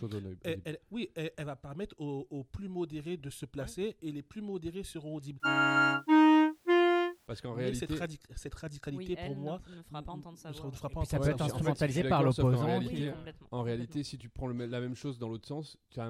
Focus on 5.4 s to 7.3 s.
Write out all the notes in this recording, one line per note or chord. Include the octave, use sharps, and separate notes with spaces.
C#3 C#4 D#4 F6
D#4
F4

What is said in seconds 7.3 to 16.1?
Parce qu'en réalité, cette, radi- cette radicalité, Oui, pour elle moi, ne, fera pas entendre sa voix. ça entendre peut être instrumentalisé par l'opposant. réalité- Oui, complètement. en réalité, si tu prends le- la même chose dans l'autre sens, tu as un